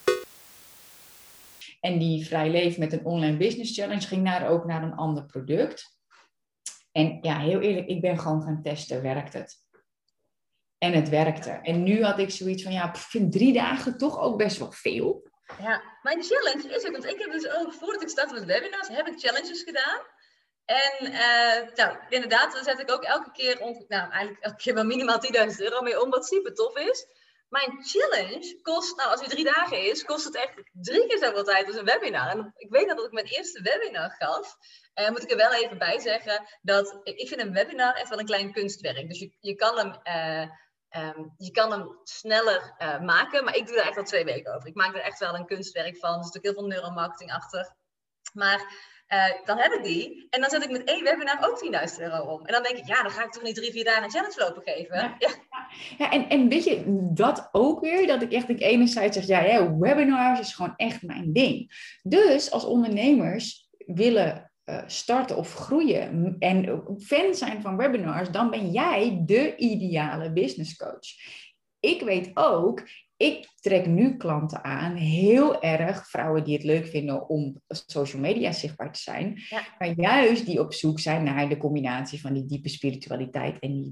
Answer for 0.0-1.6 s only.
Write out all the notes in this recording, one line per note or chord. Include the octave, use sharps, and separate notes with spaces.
F#4 G#4 B4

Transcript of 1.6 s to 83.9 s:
En die Vrij Leven met een online business challenge ging naar, ook naar een ander product. En ja, heel eerlijk, ik ben gewoon gaan testen, werkt het? En het werkte. En nu had ik zoiets van, ja, ik vind drie dagen toch ook best wel veel. Ja, mijn challenge is ook, want ik heb dus ook, voordat ik startte met webinars, heb ik challenges gedaan. En uh, nou, inderdaad, dan zet ik ook elke keer, nou, eigenlijk elke keer wel minimaal 10.000 euro mee om, wat super tof is. Mijn challenge kost, nou, als het drie dagen is, kost het echt drie keer zoveel tijd als een webinar. En ik weet dat ik mijn eerste webinar gaf. En uh, moet ik er wel even bij zeggen dat ik vind een webinar echt wel een klein kunstwerk. Dus je, je kan hem. Uh, Um, je kan hem sneller uh, maken, maar ik doe daar echt al twee weken over. Ik maak er echt wel een kunstwerk van. Er zit ook heel veel neuromarketing achter. Maar uh, dan heb ik die. En dan zet ik met één webinar ook 10.000 euro om. En dan denk ik, ja, dan ga ik toch niet drie, vier dagen een challenge lopen geven. Ja, ja. ja en, en weet je, dat ook weer, dat ik echt denk, enerzijds zeg, ja, ja, webinars is gewoon echt mijn ding. Dus als ondernemers willen starten of groeien en fan zijn van webinars, dan ben jij de ideale business coach. Ik weet ook, ik trek nu klanten aan, heel erg vrouwen die het leuk vinden om social media zichtbaar te zijn, maar juist die op zoek zijn naar de combinatie van die diepe spiritualiteit en die